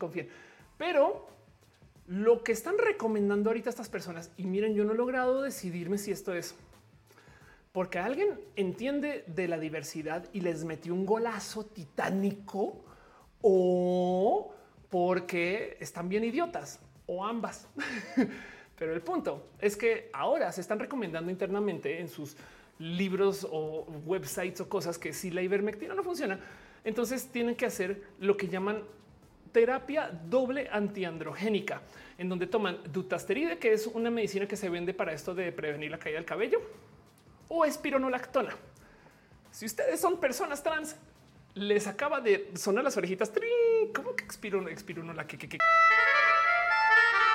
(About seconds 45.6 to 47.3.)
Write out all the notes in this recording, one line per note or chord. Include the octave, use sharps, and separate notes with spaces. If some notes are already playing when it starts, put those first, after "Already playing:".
Already playing: E5
A4
A#4
C#5
D5
E5
F5
A5
A4
A#4
G4
A4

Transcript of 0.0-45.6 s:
confíen. Pero lo que están recomendando ahorita estas personas, y miren, yo no he logrado decidirme si esto es porque alguien entiende de la diversidad y les metió un golazo titánico o porque están bien idiotas o ambas. Pero el punto es que ahora se están recomendando internamente en sus libros o websites o cosas que si la ivermectina no funciona, entonces tienen que hacer lo que llaman terapia doble antiandrogénica, en donde toman dutasteride, que es una medicina que se vende para esto de prevenir la caída del cabello, o espironolactona. Si ustedes son personas trans, les acaba de sonar las orejitas. ¿Cómo que qué,